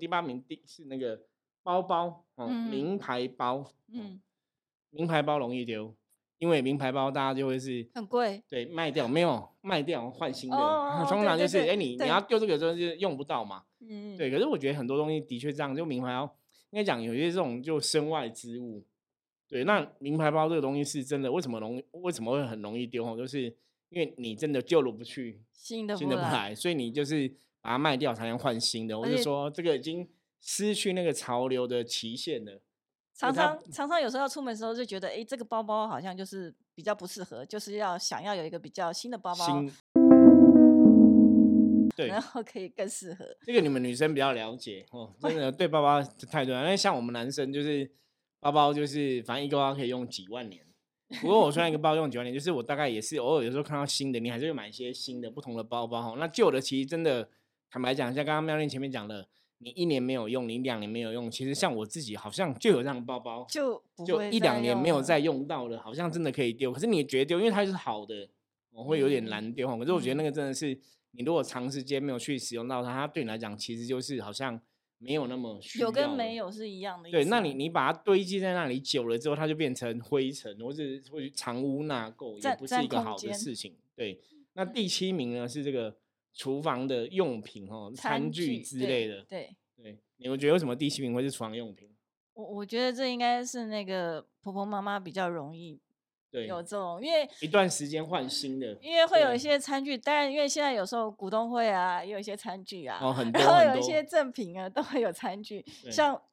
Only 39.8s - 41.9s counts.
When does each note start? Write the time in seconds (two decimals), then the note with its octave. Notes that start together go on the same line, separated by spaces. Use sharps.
39.96 C4 E4
40.11 C4 E4
40.26 B3 D#4
40.55 B3 D#4
40.85 A3 C4